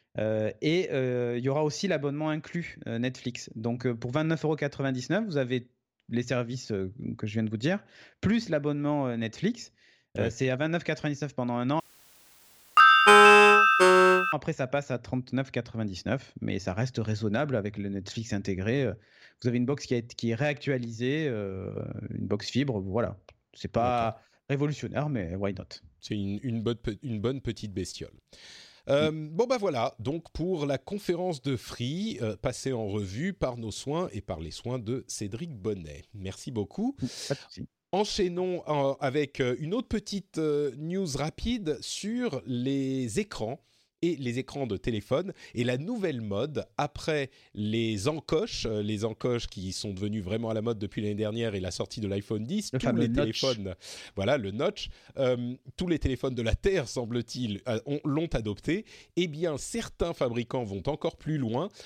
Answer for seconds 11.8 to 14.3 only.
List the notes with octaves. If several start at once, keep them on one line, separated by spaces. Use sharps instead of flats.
D#6 E6 G6
G#3
E7
F#3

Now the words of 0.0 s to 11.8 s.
Euh, et euh, il y aura aussi l'abonnement inclus euh, Netflix. Donc pour 29,99€, vous avez les services que je viens de vous dire, plus l'abonnement Netflix. Ouais. C'est à 29,99 pendant un an.